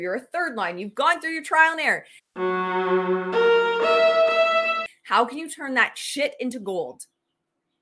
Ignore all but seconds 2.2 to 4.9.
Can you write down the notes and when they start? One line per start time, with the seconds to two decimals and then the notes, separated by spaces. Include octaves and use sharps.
2.37 F#3
3.32 A#4
3.83 E5
4.27 E5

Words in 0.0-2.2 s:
You're a third line, you've gone through your trial and error.